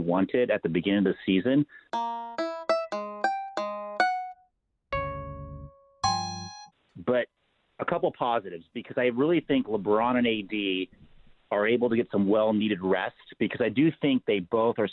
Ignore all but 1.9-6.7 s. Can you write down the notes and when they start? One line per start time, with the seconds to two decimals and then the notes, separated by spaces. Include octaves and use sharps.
1.93 A#3
2.38 E4
2.69 E5
2.92 G#3
3.24 G5
3.57 G#3
4.00 F#5
4.93 G1 D2 C#3 C#5
6.04 G2 F3 G5 G#5 C6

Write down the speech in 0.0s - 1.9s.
wanted at the beginning of the season,